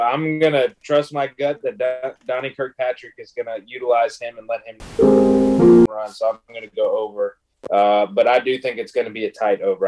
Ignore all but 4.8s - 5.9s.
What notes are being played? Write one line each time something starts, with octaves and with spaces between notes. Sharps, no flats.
G#3 C4 G4 A#4
F3 A#3 F4